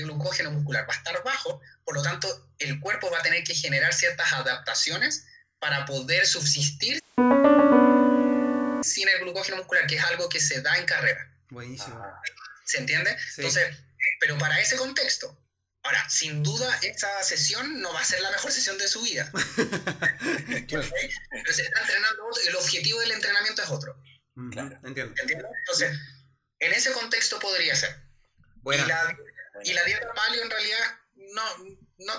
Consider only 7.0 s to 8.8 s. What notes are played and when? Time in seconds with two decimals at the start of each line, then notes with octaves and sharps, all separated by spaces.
7.18 B3
7.31 C#4
7.44 D4
7.59 C#4
7.72 B3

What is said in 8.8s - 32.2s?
sin el glucógeno muscular, que es algo que se da en carrera. Buenísimo. ¿Se entiende? Entonces, pero para ese contexto, ahora, sin duda, esa sesión no va a ser la mejor sesión de su vida. Pero se está entrenando el objetivo del entrenamiento es otro. Claro. Entiendo. Entonces, en ese contexto podría ser. Y, la, y la dieta paleo en realidad no, no